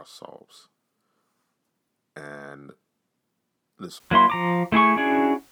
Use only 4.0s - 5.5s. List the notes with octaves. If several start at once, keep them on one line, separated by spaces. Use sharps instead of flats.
F#3 A#3 E4 C6
F3 A#5 D6
A3 E4 G#4 C#6
C#4 D4 E4 F#4 G#4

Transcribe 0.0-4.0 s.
ourselves. And this